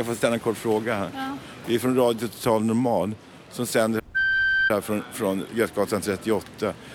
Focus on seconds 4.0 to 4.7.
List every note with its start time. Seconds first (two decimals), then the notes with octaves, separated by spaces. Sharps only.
4.15 G6